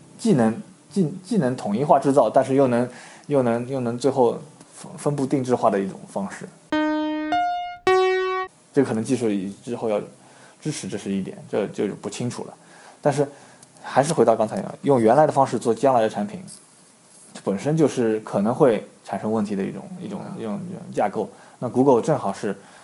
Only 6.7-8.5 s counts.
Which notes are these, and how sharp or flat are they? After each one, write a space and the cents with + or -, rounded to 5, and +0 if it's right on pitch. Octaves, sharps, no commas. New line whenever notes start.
D#4 -30
F5 +25
F#4 +15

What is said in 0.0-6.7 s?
既能既既能统一化制造，但是又能又能又能最后分分布定制化的一种方式，